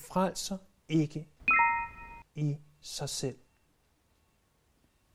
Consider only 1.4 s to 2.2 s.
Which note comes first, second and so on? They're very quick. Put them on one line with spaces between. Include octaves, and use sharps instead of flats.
D#7 E6 C7 A#6 A#5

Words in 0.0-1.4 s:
frelser ikke